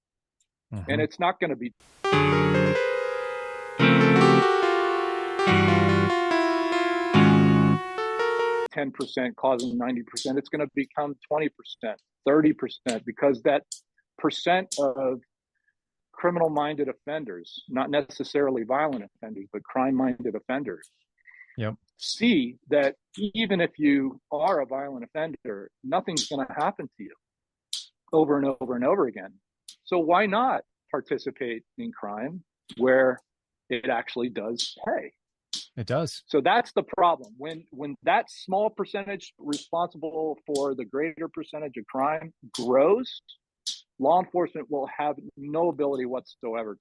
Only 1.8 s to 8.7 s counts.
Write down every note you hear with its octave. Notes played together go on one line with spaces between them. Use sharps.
G4
F#2 D3 F#3 G#4
A#4
C5
C5
B4
C#3 F3 A3 C4 A#4
A4
F#4
G4
F#4
F4
G4
G2 E3 G3 F#4
F4
F4
F4
E4
F4
G#2 D#3 G#3 C#4 F4 F#4
A4
A#4
A#4